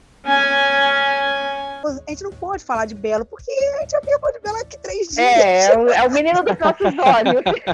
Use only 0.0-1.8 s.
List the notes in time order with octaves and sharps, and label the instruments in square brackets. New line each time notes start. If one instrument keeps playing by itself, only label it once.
[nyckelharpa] C#4 G#5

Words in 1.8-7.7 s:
a gente não pode falar de Belo, porque a gente já falou de Belo aqui três dias. É, é o, é menino dos nossos olhos.